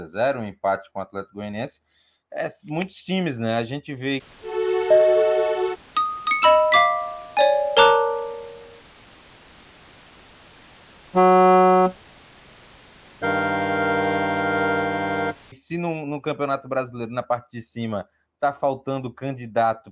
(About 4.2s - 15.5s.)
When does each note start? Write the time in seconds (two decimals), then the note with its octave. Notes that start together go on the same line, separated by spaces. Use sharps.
4.40 F#4 A4
4.90 D#5
5.97 D#6
6.27 D#6 C#7
6.42 D#5 B5 E6 E7
6.72 F5 D6 B6
7.37 C#5 D5 G#5
7.77 A#4 C#5 A5 A#5 D6 F#6
11.16 F#3
13.23 G2 D#3 A#4 F5 G6